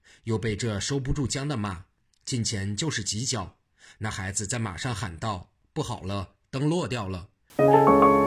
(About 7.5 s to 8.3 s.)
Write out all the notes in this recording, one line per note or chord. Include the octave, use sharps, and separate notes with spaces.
C#3 D#5
G#5
A4 A5
C#2 C#5 C#6
C#5 C#6